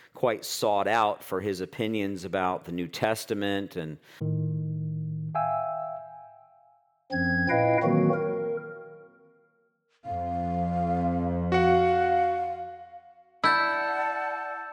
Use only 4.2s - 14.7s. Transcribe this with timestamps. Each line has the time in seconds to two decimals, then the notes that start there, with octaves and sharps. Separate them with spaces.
4.21 A2 D#3
5.35 E5 F5 G5 G#5 E6
7.12 F#2 F3 C4 G#6
7.49 A#2 E4 B4 D#5 F5 G5
7.83 D#3 E3 F#3 A#3 C4 F#4
8.14 A#4
10.05 F2 F5
11.52 F#4 F5 F#5
13.44 E4 D5 F#5 A5 E6 G6 A6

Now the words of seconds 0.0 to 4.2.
quite sought out for his opinions about the New Testament and